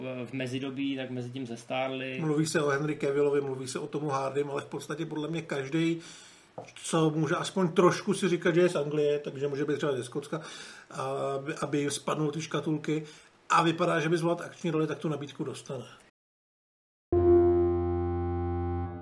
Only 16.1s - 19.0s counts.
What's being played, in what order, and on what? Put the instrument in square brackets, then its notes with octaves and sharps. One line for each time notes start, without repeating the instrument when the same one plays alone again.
[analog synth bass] F2 [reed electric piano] F4